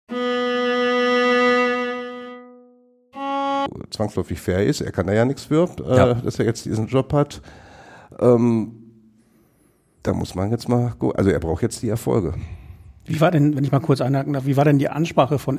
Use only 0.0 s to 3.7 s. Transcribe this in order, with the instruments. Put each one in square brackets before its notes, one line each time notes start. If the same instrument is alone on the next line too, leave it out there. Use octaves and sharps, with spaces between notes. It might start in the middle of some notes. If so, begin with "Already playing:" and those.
[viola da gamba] B3
C#4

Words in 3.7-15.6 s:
zwangsläufig fair ist. Er kann da ja nichts für, äh, Ja. dass er jetzt diesen Job hat. Ähm, da muss man jetzt mal, also er braucht jetzt die Erfolge. Wie war denn, wenn ich mal kurz einhaken darf, wie war denn die Ansprache von